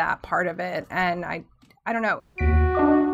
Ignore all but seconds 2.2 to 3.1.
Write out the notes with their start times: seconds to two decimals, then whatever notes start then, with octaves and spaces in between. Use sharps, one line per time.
2.38 D#2 F#4 B6 D7
2.75 D4 D#5 D6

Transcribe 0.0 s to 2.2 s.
that part of it and i I don't know.